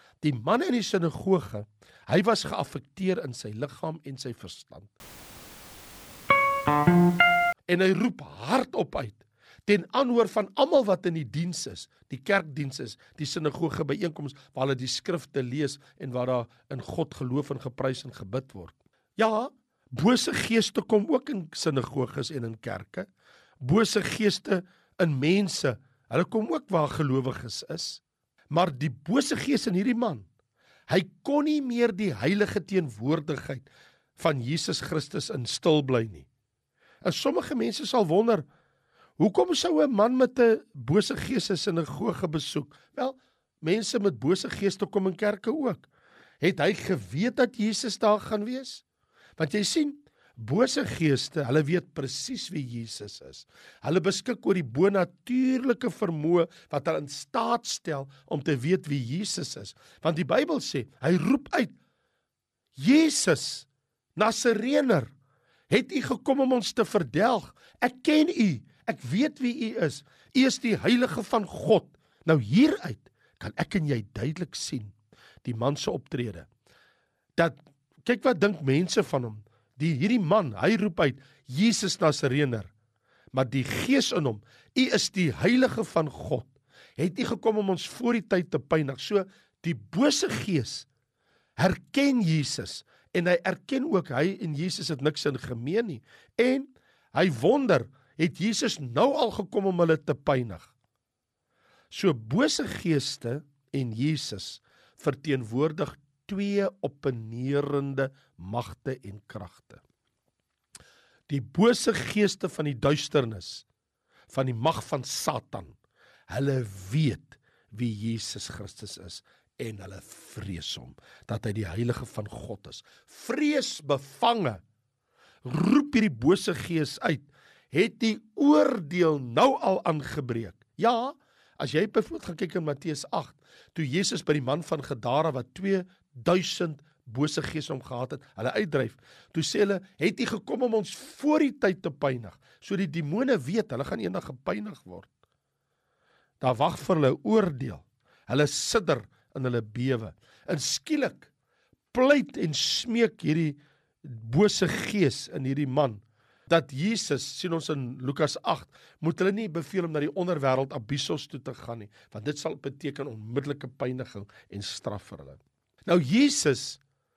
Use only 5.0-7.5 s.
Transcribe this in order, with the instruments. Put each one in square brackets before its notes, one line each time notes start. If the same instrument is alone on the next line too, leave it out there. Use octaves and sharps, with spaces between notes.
[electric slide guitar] C#5
D3
F3
F5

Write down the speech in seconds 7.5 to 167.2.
En hy roep hardop uit ten aanhoor van almal wat in die diens is, die kerkdiens is, die sinagoge byeenkomste waar hulle die skrifte lees en waar daar in God geloof en geprys en gebid word. Ja, Bose geeste kom ook in sinagoges en in kerke. Bose geeste in mense. Hulle kom ook waar gelowiges is. Maar die bose gees in hierdie man, hy kon nie meer die heilige teenwoordigheid van Jesus Christus in stil bly nie. En sommige mense sal wonder, hoekom sou 'n man met 'n bose gees 'n sinagoge besoek? Wel, mense met bose geeste kom in kerke ook. Het hy geweet dat Jesus daar gaan wees? Want jy sien, bose geeste, hulle weet presies wie Jesus is. Hulle beskik oor die bonatuurlike vermoë wat hulle in staat stel om te weet wie Jesus is. Want die Bybel sê, hy roep uit: Jesus, Nasareëner, het u gekom om ons te verdelg? Ek ken u. Ek weet wie u is. U is die heilige van God. Nou hieruit kan ek en jy duidelik sien die man se optrede. Dat Kyk wat dink mense van hom. Die hierdie man, hy roep uit Jesus Nasareëner. Maar die Gees in hom, U is die heilige van God. Het U gekom om ons voor die tyd te pynig. So die bose gees herken Jesus en hy erken ook hy en Jesus het niks in gemeen nie. En hy wonder, het Jesus nou al gekom om hulle te pynig? So bose geeste en Jesus verteenwoordig twee opponerende magte en kragte. Die bose geeste van die duisternis van die mag van Satan. Hulle weet wie Jesus Christus is en hulle vrees hom dat hy die heilige van God is. Vrees bevange roep hierdie bose gees uit. Het die oordeel nou al aangebreek? Ja, as jy byvoorbeeld gaan kyk in Matteus 8, toe Jesus by die man van Gadara wat 1000 bose geese om gehad het, hulle uitdryf. Toe sê hulle, "Het U gekom om ons voor die tyd te pynig?" So die demone weet, hulle gaan eendag gepynig word. Daar wag vir hulle oordeel. Hulle sidder in hulle bewe. En skielik pleit en smeek hierdie bose gees in hierdie man dat Jesus sien ons in Lukas 8 moet hulle nie beveel om na die onderwêreld Abyssos toe te gaan nie want dit sal beteken onmiddellike pyniging en straf vir hulle. Nou Jesus